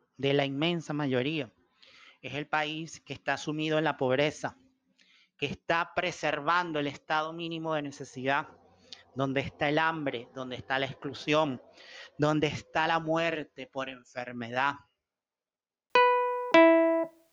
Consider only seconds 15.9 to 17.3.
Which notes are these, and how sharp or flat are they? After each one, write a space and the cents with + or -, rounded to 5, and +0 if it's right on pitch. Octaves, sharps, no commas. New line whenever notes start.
B4 -5
E4 -5